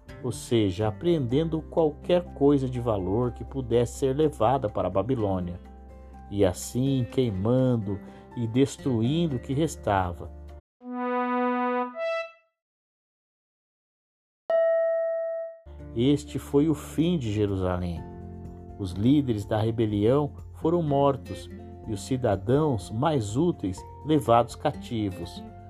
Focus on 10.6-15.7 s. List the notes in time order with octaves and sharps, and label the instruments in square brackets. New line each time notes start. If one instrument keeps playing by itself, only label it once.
[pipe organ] B3
E5
[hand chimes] E5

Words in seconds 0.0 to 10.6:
ou seja, apreendendo qualquer coisa de valor que pudesse ser levada para a Babilônia. e assim queimando e destruindo o que restava.